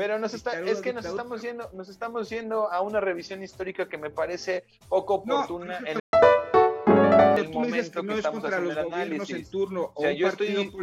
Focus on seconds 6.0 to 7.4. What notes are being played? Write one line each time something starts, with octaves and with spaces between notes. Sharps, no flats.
E5
B4 D5
F#4 A4
G#2 F#3 A3 C#4 G#4
C#5
D5
E5
D5 F#5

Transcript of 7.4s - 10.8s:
el momento que que, no es estamos contra haciendo los el gobiernos en análisis. turno o, O sea, yo estoy, político.